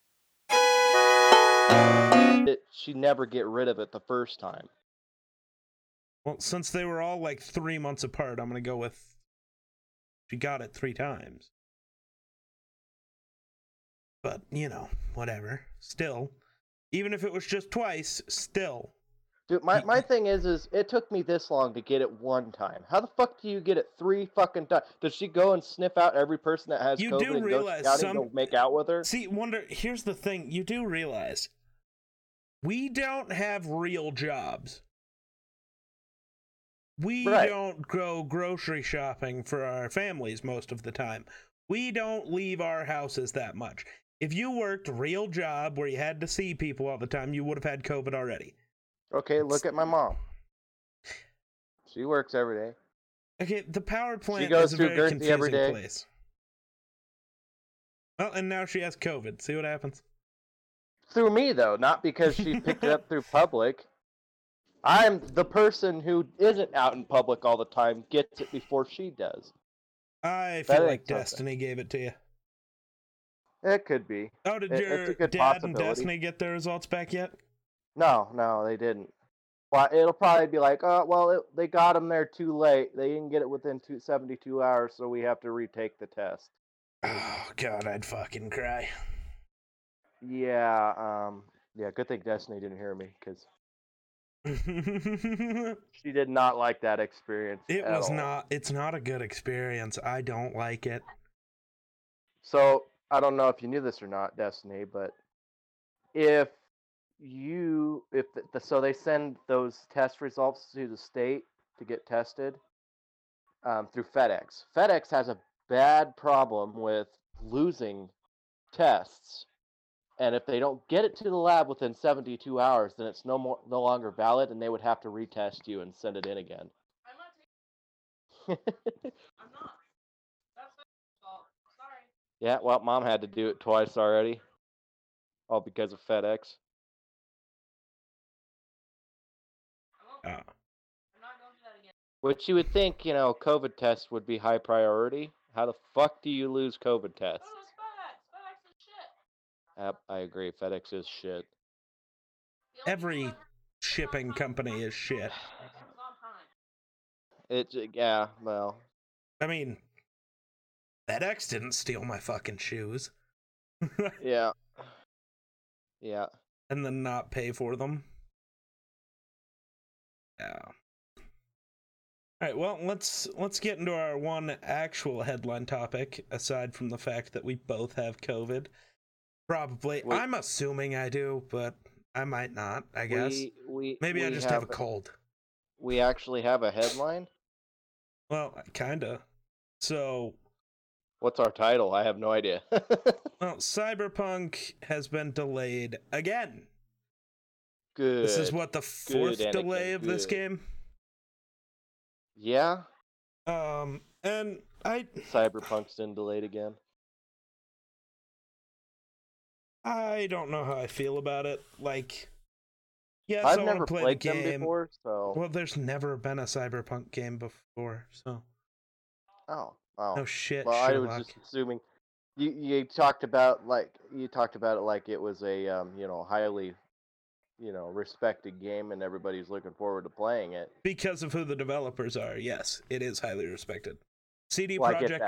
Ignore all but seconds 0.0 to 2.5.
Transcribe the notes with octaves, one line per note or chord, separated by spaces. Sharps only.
B4 G#5 B5
F#4 D#5
A4
A#2 F3 C#4 D5
F3 B3 C#4